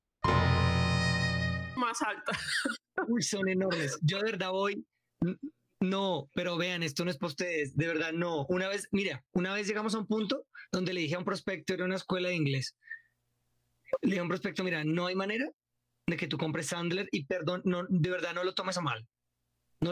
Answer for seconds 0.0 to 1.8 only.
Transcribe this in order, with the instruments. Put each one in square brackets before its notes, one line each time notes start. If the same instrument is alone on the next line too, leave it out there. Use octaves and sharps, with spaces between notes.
[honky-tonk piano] F1 C6 [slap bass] F2 B2 D3 [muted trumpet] D#5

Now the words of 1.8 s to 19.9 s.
más altas. Uy, son enormes. Yo de verdad voy... No, pero vean, esto no es para ustedes, de verdad no. Una vez, mira, una vez llegamos a un punto donde le dije a un prospecto, era una escuela de inglés, le dije a un prospecto, mira, no hay manera de que tú compres Sandler y perdón, no, de verdad no lo tomes a mal, no